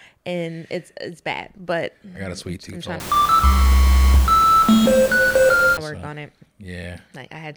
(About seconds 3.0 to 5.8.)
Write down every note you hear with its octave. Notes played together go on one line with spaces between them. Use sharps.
D6
E6
C2
E6
A3
C5
F#6
C5
F6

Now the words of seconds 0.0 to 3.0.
and it's it's bad, but I got a sweet tooth. I'm trying